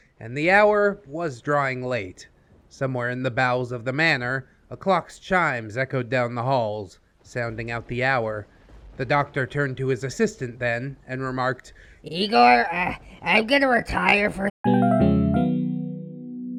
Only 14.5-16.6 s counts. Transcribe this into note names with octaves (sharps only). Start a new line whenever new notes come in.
B2 G3 B3 G#5
G5
F5
E5
E2 C#3 F3 G#3 C#4
D#3 F#3 B3 F5